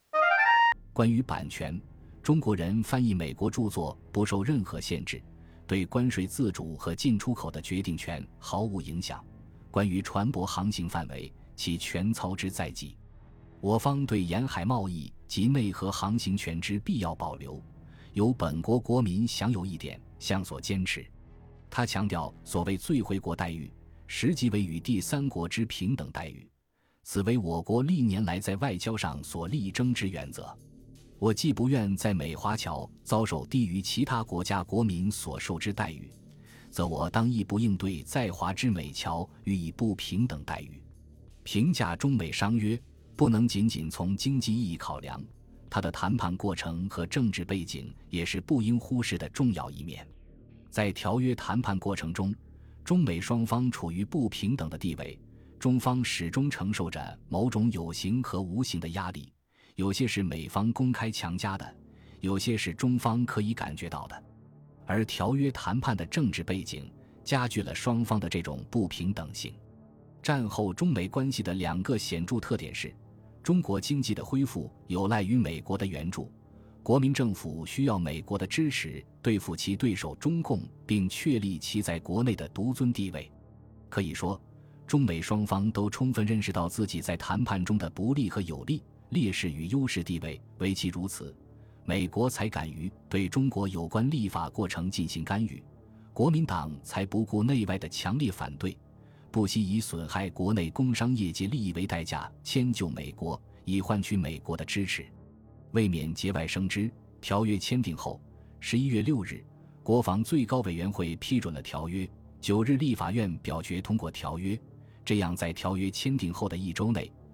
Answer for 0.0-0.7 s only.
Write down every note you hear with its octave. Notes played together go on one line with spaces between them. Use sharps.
D#5
F5
G5
A5
A#5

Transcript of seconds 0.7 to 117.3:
关于版权，中国人翻译美国著作不受任何限制，对关税自主和进出口的决定权毫无影响。关于船舶航行范围，其权操之在即。我方对沿海贸易及内河航行权之必要保留，由本国国民享有一点，向所坚持。他强调，所谓最惠国待遇，实际为与第三国之平等待遇，此为我国历年来在外交上所力争之原则。我既不愿在美华侨遭受低于其他国家国民所受之待遇，则我当亦不应对在华之美侨予以不平等待遇。评价中美商约，不能仅仅从经济意义考量，它的谈判过程和政治背景也是不应忽视的重要一面。在条约谈判过程中，中美双方处于不平等的地位，中方始终承受着某种有形和无形的压力。有些是美方公开强加的，有些是中方可以感觉到的，而条约谈判的政治背景加剧了双方的这种不平等性。战后中美关系的两个显著特点是：中国经济的恢复有赖于美国的援助，国民政府需要美国的支持对付其对手中共，并确立其在国内的独尊地位。可以说，中美双方都充分认识到自己在谈判中的不利和有利。劣势与优势地位，唯其如此，美国才敢于对中国有关立法过程进行干预，国民党才不顾内外的强烈反对，不惜以损害国内工商业界利益为代价迁就美国，以换取美国的支持。为免节外生枝，条约签订后，十一月六日，国防最高委员会批准了条约，九日立法院表决通过条约，这样在条约签订后的一周内。